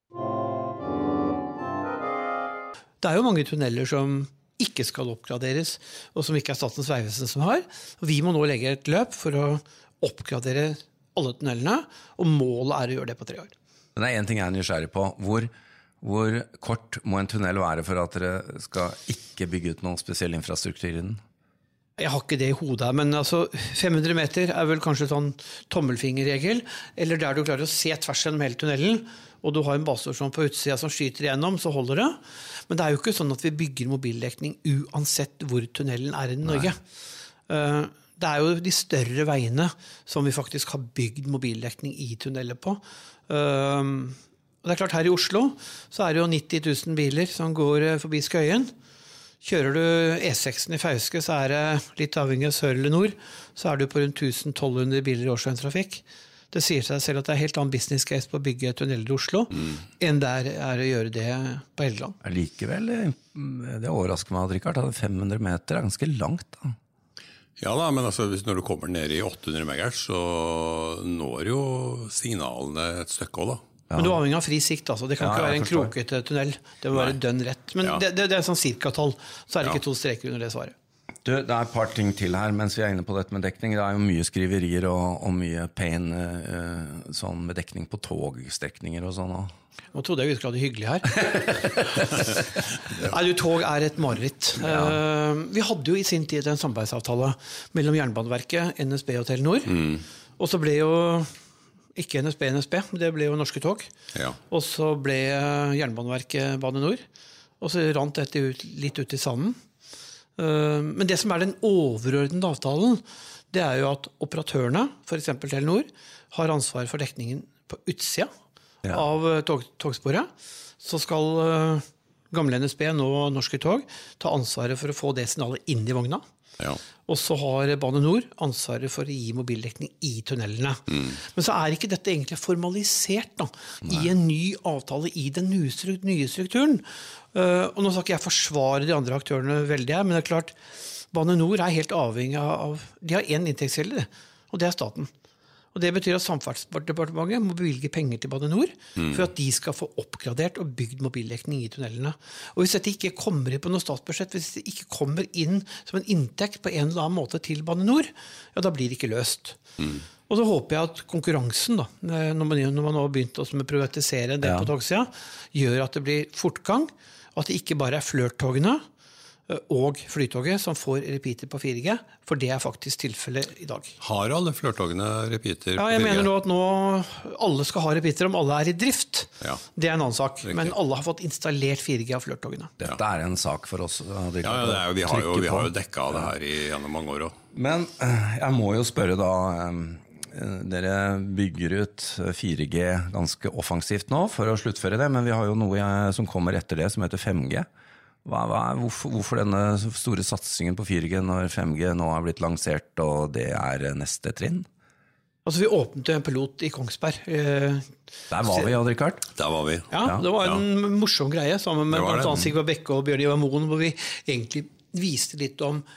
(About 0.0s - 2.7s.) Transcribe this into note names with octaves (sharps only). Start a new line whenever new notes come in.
A2 C3 F4
E2 G2 D3 F#3 C#4 D5
G2 C3 C4 F4 A5
C4 A#4 B4 D#5
C4 G#4 D5 D#5 F5